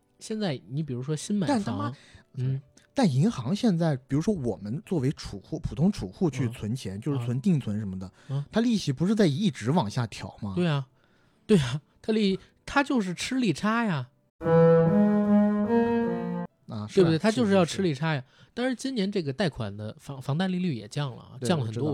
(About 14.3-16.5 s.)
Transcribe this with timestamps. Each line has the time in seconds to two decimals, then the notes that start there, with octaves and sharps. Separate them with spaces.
14.43 E3
14.89 G#3
15.29 G#3
15.67 A#3
16.04 F3